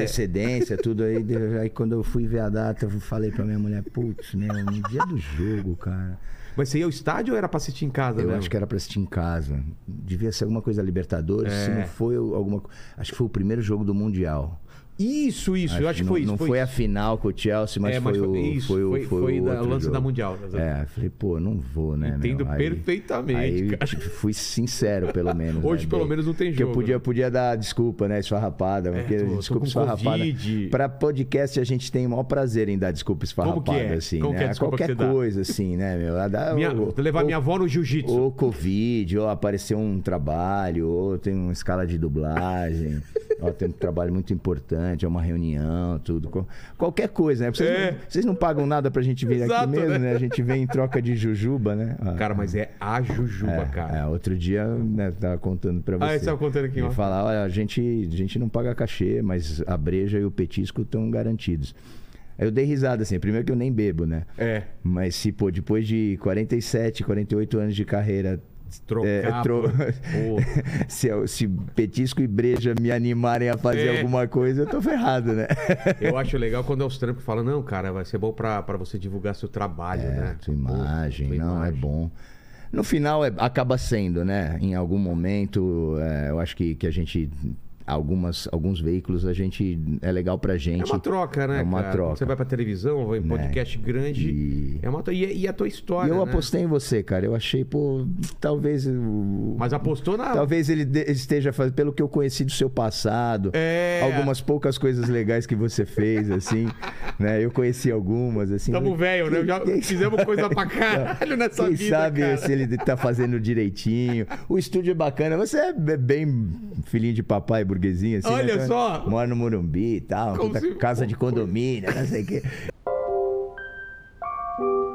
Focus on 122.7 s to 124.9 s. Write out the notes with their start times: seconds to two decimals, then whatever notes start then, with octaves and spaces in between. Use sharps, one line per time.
122.87 G#4 C5 D5 F5 B5
123.08 G4
123.58 G6
124.22 F5 C#6 D6
124.58 B3 G4 D6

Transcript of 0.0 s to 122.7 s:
antecedência, tudo aí. Aí quando eu fui ver a data, eu falei pra minha mulher, putz, meu, no dia do jogo, cara. Mas você ia ao estádio ou era pra assistir em casa Eu mesmo? acho que era pra assistir em casa. Devia ser alguma coisa Libertadores. Se É. não foi eu- alguma Acho que foi o primeiro jogo do Mundial. Isso, isso, eu acho que não, foi isso. Não foi, a final com o Chelsea, mas, É, foi, o, isso, foi o foi, foi foi o da- lance jogo. da Mundial. É, falei, pô, não vou, né? Entendo? Aí- perfeitamente, Aí, tipo, fui sincero, pelo menos. Hoje, né? pelo menos, não tem Porque eu jogo, podia, né? podia dar desculpa, né? Esfarrapada. É, porque tô- tô desculpa com esfarrapada. Covid. Pra podcast, a gente tem o maior prazer em dar desculpa esfarrapada, Como que é? assim, Como né? que é Qualquer que você dá? coisa, assim, né, meu? Dar- Minha- ou- levar ou- minha avó no jiu-jitsu. ou Covid, ou apareceu um trabalho, ou tem uma escala de dublagem, tem um trabalho muito importante, é uma reunião, tudo. Qual- Qualquer coisa, né? Vocês, É. não, vocês não pagam nada pra gente vir Exato, aqui mesmo, né? né? A gente vem em troca de jujuba, né? Ah, Cara, mas é a Jujuba, é, cara. é, outro dia, né, tava contando pra você. Ah, você tava contando aqui, ó. Falar, olha, a gente, a gente não paga cachê, mas a breja e o petisco estão garantidos. Eu dei risada, assim, primeiro que eu nem bebo, né? É. Mas se, pô, depois de 47, 48 anos de carreira. Trocar é, tro- por- Pô. se, eu- se petisco e breja me animarem a fazer É. alguma coisa, eu tô ferrado, né? Eu acho legal quando é os trampos que falam, não, cara, vai ser bom pra você divulgar seu trabalho, É, né? tua imagem, Pô, não, é imagem. bom. No final, é- acaba sendo, né? Em algum momento, é, eu acho que, que a gente. Algumas, alguns veículos a gente. É legal pra gente. É uma troca, né? É uma cara? troca. Quando Você vai pra televisão, vai em podcast grande. E- É uma, e, e a tua E história. eu né? apostei em você, cara. Eu achei, pô, talvez. Mas apostou na. Talvez ele esteja fazendo, pelo que eu conheci do seu passado, É. algumas poucas coisas legais que você fez, assim, né? Eu conheci algumas, assim. Tamo mas- velho, né? quem- Já quem- fizemos coisa pra caralho nessa Quem vida. sabe cara. se ele tá fazendo direitinho. O estúdio é bacana. Você é be- bem filhinho de papai, burguesinho, assim. Olha né? só. Mora no Morumbi e tal. Se- Casa de condomínio, não sei o quê.